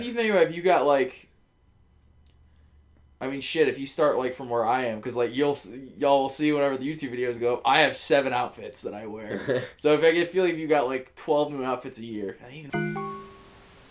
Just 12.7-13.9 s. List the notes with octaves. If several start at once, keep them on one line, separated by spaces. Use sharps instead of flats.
D#3 G#3 F4 F#6 C7 D7
G4 C#6